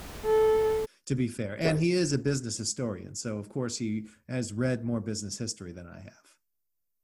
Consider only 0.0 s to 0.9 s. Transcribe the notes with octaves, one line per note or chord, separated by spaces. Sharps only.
A4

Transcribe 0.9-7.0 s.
to be fair. And he is a business historian. So, of course, he has read more business history than I have.